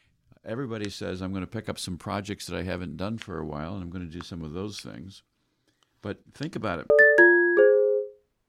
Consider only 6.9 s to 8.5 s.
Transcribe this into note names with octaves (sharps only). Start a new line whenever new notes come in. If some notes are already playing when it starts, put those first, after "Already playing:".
Already playing: A4 D5
A6
F4 G#6
G#4 C5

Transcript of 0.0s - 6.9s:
Everybody says, I'm going to pick up some projects that I haven't done for a while, and I'm going to do some of those things. But think about it.